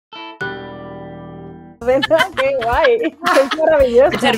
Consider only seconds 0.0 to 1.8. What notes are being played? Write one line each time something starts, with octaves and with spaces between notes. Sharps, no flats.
E4 A4
E1 E2 G3 G4 B5 F#6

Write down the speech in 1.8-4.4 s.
cena. Qué guay. Es maravilloso.